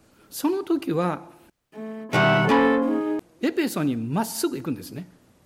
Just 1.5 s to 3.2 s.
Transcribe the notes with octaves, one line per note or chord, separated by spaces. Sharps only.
A3
B2 D#3 G3 E5 F#5
A#3 C#4 A4 C5 B5
D#4 G#4